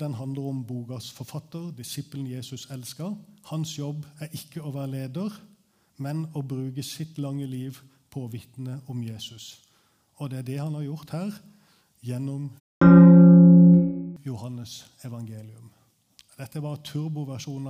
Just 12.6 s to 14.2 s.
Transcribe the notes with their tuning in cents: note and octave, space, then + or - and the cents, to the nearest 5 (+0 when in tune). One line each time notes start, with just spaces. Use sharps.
F3 +0 C#4 +0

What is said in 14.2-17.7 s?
Johannes evangelium. Dette var turboversjonen